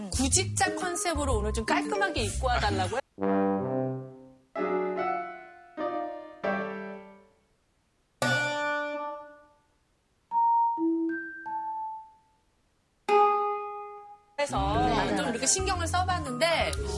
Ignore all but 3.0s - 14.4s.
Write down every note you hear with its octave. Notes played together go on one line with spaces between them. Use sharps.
G2
C3
F#3 D4 G#4 E5
F4 E5 F#5 E6
D#4 F4 D5
G3 A4 C#5 D5 E5 G5
D4
A#5
E4
G6
A5
G#4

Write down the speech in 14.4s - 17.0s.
해서 나는 좀 이렇게 신경을 써봤는데